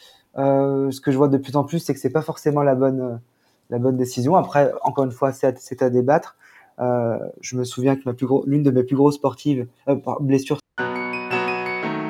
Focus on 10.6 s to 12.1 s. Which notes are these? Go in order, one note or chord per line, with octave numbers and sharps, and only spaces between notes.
B2 F#3 B3 F#6
C#7
D#7
B2 F#3 B3 E7
D#7
C#7
D#3 F#3 A3